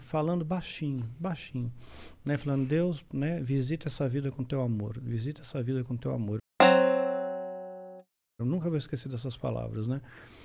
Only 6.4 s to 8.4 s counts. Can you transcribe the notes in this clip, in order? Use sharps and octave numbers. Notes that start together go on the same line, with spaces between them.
F#3 C4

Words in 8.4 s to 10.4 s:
Eu nunca vou esquecer dessas palavras, né?